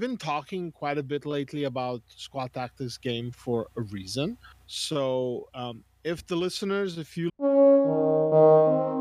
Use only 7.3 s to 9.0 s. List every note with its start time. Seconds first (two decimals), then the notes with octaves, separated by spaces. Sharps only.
7.41 C#4
7.86 D#3
8.32 D#3
8.67 C4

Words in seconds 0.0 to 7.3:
been talking quite a bit lately about squad tactics game for a reason. So um if the listeners if you